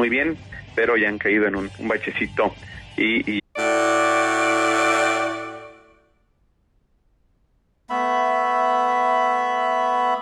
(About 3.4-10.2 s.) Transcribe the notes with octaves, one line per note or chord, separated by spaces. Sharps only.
A2 F#4 D5
A3 B3 E5 B5